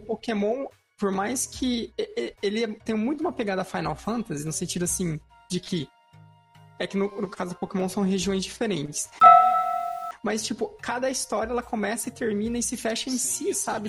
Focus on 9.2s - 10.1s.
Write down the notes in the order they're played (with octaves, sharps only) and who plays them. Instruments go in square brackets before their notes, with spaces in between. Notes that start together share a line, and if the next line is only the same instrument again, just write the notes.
[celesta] F5 F#5 E6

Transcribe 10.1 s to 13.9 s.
Mas, tipo, cada história ela começa e termina e se fecha em Sim, si, sabe?